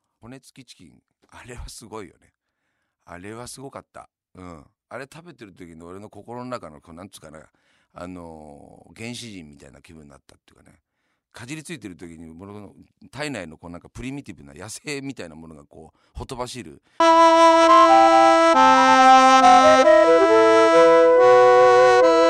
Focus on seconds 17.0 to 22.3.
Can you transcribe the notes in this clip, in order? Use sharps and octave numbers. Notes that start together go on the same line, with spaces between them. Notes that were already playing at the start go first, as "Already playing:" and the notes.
Already playing: E4 B5
B5
E4 C6
G5
G5
C4 A5
B5
A5
G5
C4 F#5
D#5
C5
E4 D#5
B4
G4
A4
B4
F#4
E4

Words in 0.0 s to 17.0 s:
骨付きチキン。あれはすごいよね。あれはすごかった。うん。あれ食べてる時の俺の心の中のこうなんつうかな。あの原始人みたいな気分になったっていうかね。かじりついてる時にもの体内のこうなんかプリミティブな野生みたいなものがこうほとばしる、